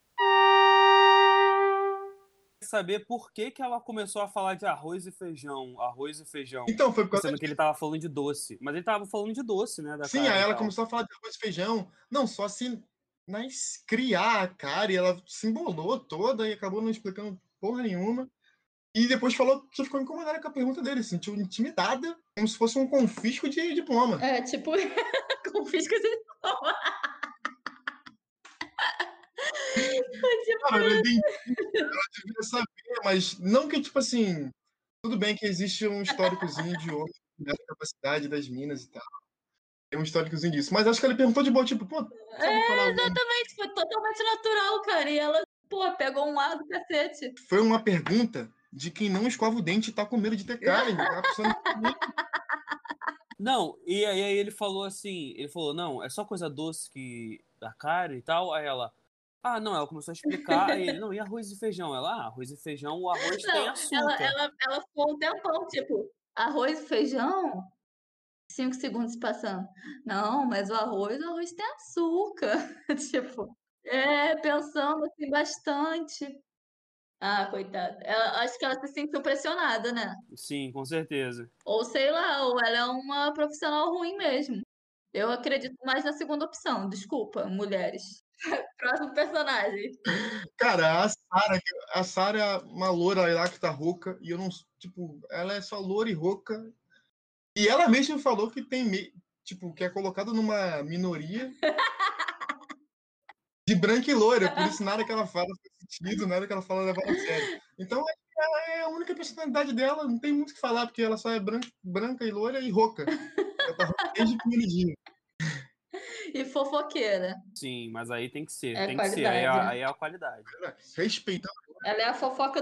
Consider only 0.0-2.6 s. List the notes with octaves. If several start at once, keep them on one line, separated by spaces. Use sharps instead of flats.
G4 A#5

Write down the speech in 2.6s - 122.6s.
saber por que, que ela começou a falar de arroz e feijão. Arroz e feijão. Então, foi por causa Sendo que ele tava falando de doce. Mas ele tava falando de doce, né? Da Sim, Karen aí ela começou a falar de arroz e feijão. Não, só se mas criar a cara e ela se embolou toda e acabou não explicando porra nenhuma. E depois falou que ficou incomodada com a pergunta dele, se sentiu intimidada, como se fosse um confisco de diploma. É, tipo, confisca de Cara, é devia saber, mas não que, tipo assim, tudo bem que existe um históricozinho de homem nessa capacidade das minas e tal. Tem um históricozinho disso. Mas acho que ele perguntou de boa, tipo, pô, alguma Exatamente, foi totalmente natural, cara. E ela, pô, pegou um ar do cacete. foi uma pergunta de quem não escova o dente e tá com medo de ter. A pessoa não- Não, e aí, aí ele falou assim, ele falou, não, é só coisa doce que da Karen e tal. Aí ela, ah, não, ela começou a explicar, aí ele, não, e arroz e feijão? Ela, ah, arroz e feijão, o arroz tem Não, açúcar. ela, ela, ela ficou um tempão, tipo, arroz e feijão? Cinco segundos passando. Não, mas o arroz, o arroz tem açúcar. tipo, é, pensando assim bastante. Ah, coitada. Ela, acho que ela se sentiu pressionada, né? Sim, com certeza. Ou sei lá, ou ela é uma profissional ruim mesmo. Eu acredito mais na segunda opção. Desculpa, mulheres. Próximo personagem. Cara, a Sara, a Sara é uma loura lá que tá rouca, e eu não. Tipo, ela é só loura e rouca. E ela mesma falou que tem. me- Tipo, que é colocada numa minoria de branca e loira, por isso nada que ela fala faz sentido, nada que ela fala leva a sério. Então ela é a única personalidade dela, não tem muito o que falar, porque ela só é branca, branca e loira e rouca. Ela tá rouca desde pequenininha. E fofoqueira. Sim, mas aí tem que ser, É tem que ser. Aí é, a- qualidade, aí é a qualidade. Respeitando. Ela é a fofoca